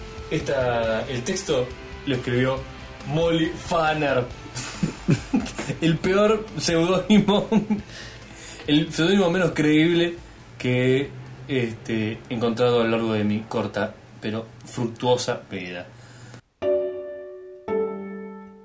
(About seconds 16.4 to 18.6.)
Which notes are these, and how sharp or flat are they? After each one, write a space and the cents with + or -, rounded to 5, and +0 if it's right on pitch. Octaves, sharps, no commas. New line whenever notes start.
F#4 +0 D5 +0
G3 +0 A4 +0